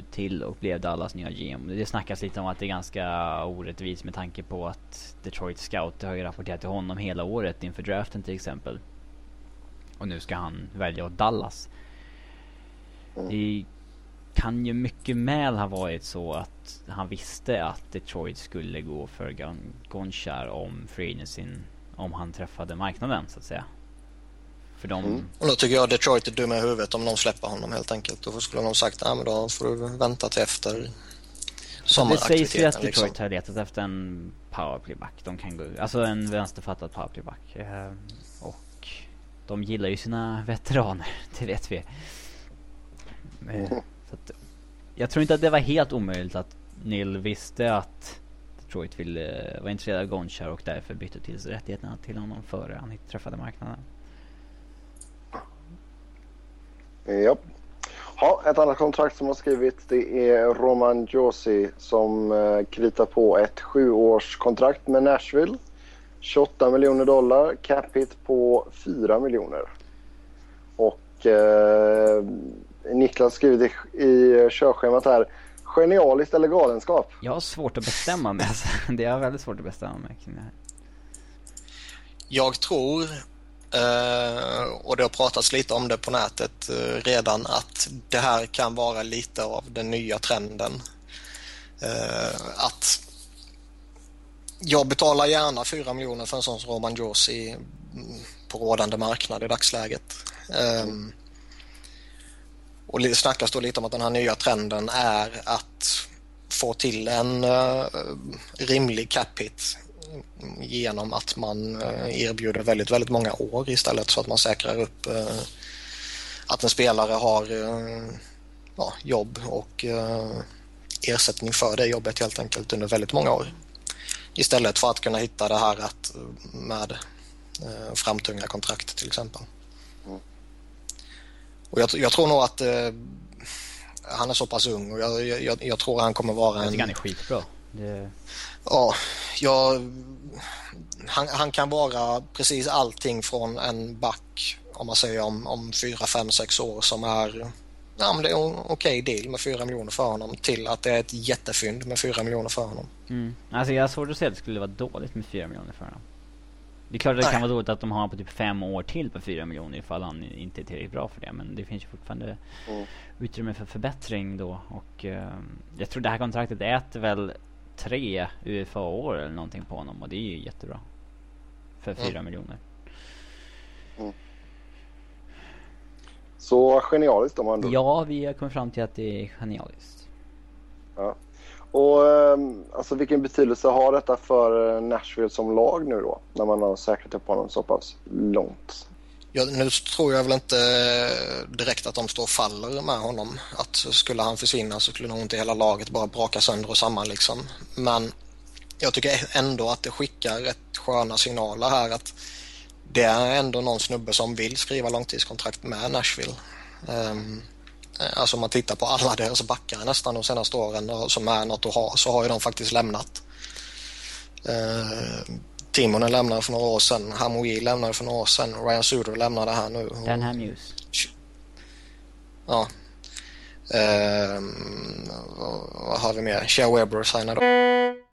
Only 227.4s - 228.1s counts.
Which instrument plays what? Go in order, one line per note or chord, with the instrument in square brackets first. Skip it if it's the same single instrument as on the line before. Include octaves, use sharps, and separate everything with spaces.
[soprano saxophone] B3